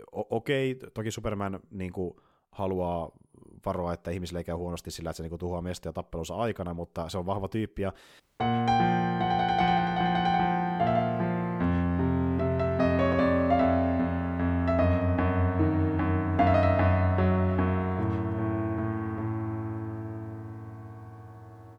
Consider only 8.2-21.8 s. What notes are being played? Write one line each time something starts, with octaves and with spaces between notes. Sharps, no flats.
A#2 F#5
G5
F3
F3 F#5
G5
F#5
G5
F3 F#5
G5
F#5
G5
F3 F#5
G5
F#5
G5
F#5
F3
A#2 F5
E5
F5
F3
F2
C3
C3 E5
E5
F2 D#5
C#5
C#5
F2 D5
F5
F2 E5
F2
F2
E5
F#2 D#5
F#2
D#3
F#2
F#2 F5
E5
D#5
E5
F#2
F#3
F#2
A2
A2
A2
A2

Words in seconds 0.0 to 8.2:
okei, toki Superman niin kuin, haluaa varoa, että ihmisille ei käy huonosti sillä, että se niinku tuhoaa mestoja tappelunsa aikana, mutta se on vahva tyyppi ja